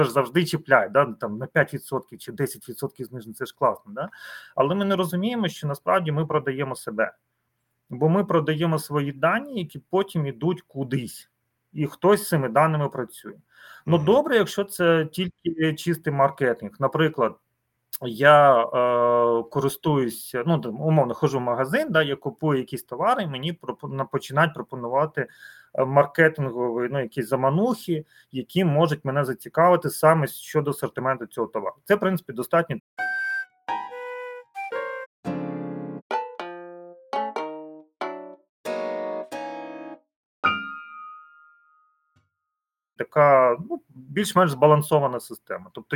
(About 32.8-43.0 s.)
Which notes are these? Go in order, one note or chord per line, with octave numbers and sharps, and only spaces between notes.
F#5 G6
G5 G#5 A#5 B5
B4
G5
A#4 C5 C#5
C#3 F3 G#3 A3 C4 D4
A#4 B4 A5
F3
A3 C#4
D#3 A#4
F#3 D4 E4
F#3 G#3 A#3 B3 D#4 C#5
E3 A#3 C#4 D#4
D#6 F6 D7 F7